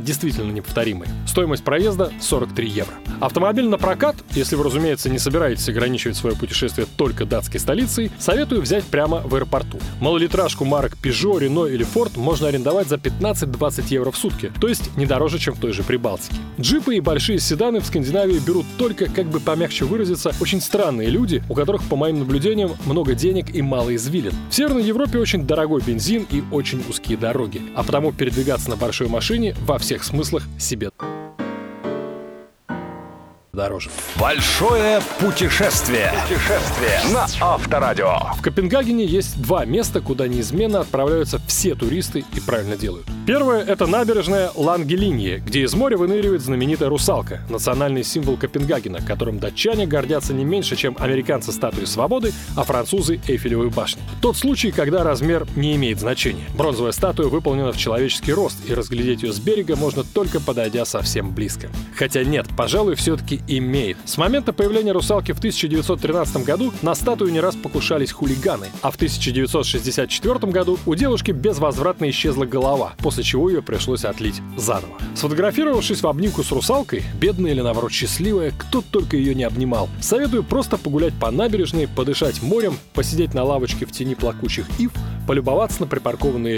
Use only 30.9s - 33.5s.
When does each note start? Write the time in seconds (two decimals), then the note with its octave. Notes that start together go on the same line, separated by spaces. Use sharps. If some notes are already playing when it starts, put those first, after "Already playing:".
31.00 D#3 G#3 D6
31.39 G#2 A#3 C#4
31.84 C#3 F#3 A3 D4
32.69 F2 A#2 D#3 F#6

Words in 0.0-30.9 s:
действительно неповторимые. Стоимость проезда 43 евро. Автомобиль на прокат, если вы, разумеется, не собираетесь ограничивать свое путешествие только датской столицей, советую взять прямо в аэропорту. Малолитражку марок Peugeot, Renault или Ford можно арендовать за 15-20 евро в сутки, то есть не дороже, чем в той же Прибалтике. Джипы и большие седаны в Скандинавии берут только, как бы помягче выразиться, очень странные люди, у которых, по моим наблюдениям, много денег и мало извилин. В Северной Европе очень дорогой бензин и очень узкие дороги, а потому передвигаться на большой машине во всех смыслах себе